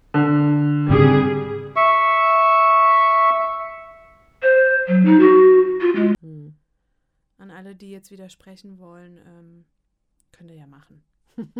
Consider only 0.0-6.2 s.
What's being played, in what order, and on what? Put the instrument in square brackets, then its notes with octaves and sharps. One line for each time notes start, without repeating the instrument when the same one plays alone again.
[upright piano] D3
[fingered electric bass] G#2 C#3 C4 [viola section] G3 G#4
[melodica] E5 C#6
[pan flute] C5
F#3
D#4
F#4
F4
G#3